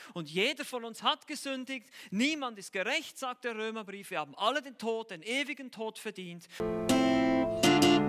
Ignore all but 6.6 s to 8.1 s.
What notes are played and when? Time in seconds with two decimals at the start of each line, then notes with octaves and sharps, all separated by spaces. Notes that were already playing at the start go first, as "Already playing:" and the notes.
Already playing: A2 F3 A3
6.89 C4 E4
7.63 D2 D3 G#3 D4 F4
7.82 D4 F4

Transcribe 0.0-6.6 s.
Und jeder von uns hat gesündigt. Niemand ist gerecht, sagt der Römerbrief. Wir haben alle den Tod, den ewigen Tod verdient.